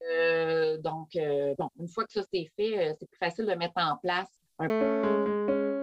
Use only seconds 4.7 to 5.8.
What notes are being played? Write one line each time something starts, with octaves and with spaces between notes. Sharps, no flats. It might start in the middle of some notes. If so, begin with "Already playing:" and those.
Already playing: A3
C#4
G#3
G#3
C#4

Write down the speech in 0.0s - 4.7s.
Euh, donc, bon, une fois que ça c'est fait, c'est plus facile de mettre en place un